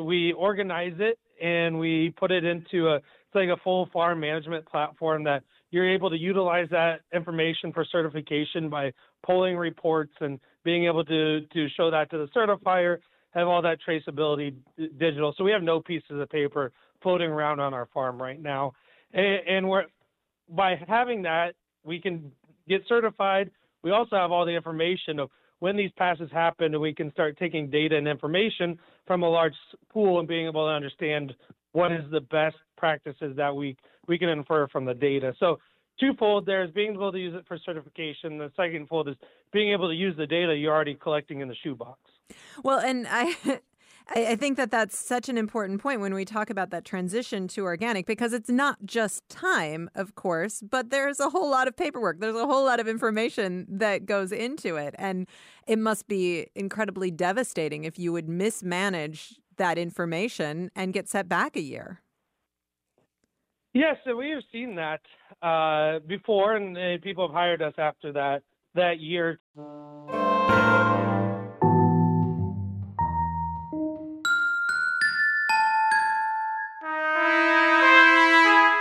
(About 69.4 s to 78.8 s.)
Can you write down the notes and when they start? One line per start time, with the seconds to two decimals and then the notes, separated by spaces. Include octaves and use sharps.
69.57 D3
70.12 G2 A3 C5
70.49 A2 A3 A#4
70.98 G3
71.62 G#2 E3 B3 F#4 A5
72.39 G2
72.99 E2 A#5
73.73 D#4
74.25 F6
74.69 F#6
75.01 A6
75.49 A5
75.92 G#6
76.84 D#4
77.17 E4
77.82 C5
78.16 B5
78.45 G#4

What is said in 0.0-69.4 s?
we organize it and we put it into a it's like a full farm management platform that you're able to utilize that information for certification by pulling reports and being able to to show that to the certifier, have all that traceability digital. So we have no pieces of paper floating around on our farm right now, and, and we're by having that we can get certified. We also have all the information of when these passes happen, and we can start taking data and information from a large pool and being able to understand what is the best practices that we we can infer from the data. So twofold there is being able to use it for certification. The second fold is being able to use the data you're already collecting in the shoebox. Well, and I. I think that that's such an important point when we talk about that transition to organic because it's not just time, of course, but there's a whole lot of paperwork. There's a whole lot of information that goes into it. And it must be incredibly devastating if you would mismanage that information and get set back a year. Yes, so we have seen that uh, before, and, and, people have hired us after that that year